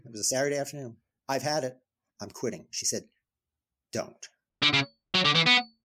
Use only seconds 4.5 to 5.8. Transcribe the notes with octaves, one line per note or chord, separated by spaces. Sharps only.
D3
C#3
F#3
D3
E3
B3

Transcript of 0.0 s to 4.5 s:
It was a Saturday afternoon. I've had it. I'm quitting. She said, don't.